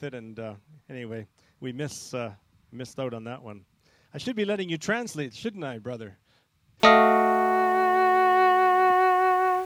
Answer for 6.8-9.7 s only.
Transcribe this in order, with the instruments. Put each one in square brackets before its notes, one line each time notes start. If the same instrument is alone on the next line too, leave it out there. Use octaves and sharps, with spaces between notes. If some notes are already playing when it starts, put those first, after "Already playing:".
[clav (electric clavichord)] A3 D#5 F5 [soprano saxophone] F#4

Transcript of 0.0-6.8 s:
it. And uh, anyway, we miss uh, missed out on that one. I should be letting you translate, shouldn't I, brother?